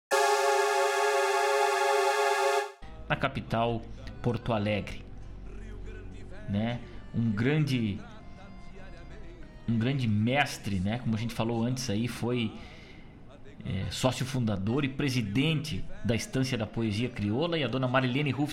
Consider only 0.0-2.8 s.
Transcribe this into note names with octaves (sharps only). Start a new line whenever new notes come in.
G4 G#4 C#5 F5 G#5 A5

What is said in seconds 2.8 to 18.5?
na capital Porto Alegre, né? Um grande um grande mestre, né? Como a gente falou antes aí, foi é, sócio fundador e presidente da Estância da Poesia Crioula e a dona Marilene Ruff